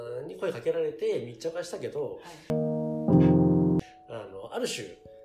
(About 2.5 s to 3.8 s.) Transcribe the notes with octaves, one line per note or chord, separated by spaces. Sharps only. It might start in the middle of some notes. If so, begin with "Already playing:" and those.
Already playing: D#3 A#3 D#4
F2 C3 D#3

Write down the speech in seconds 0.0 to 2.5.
んに声かけられて密着はしたけど、はい。